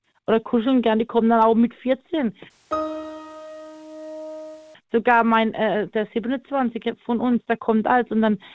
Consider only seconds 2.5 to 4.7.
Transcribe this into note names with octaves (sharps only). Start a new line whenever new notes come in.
D#4 D#6